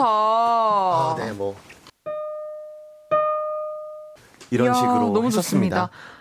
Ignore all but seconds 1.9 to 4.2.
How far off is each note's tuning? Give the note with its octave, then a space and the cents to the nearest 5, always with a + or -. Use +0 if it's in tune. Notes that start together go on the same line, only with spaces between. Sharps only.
D#5 -35
D#5 -30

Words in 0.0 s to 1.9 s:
아, 네, 뭐.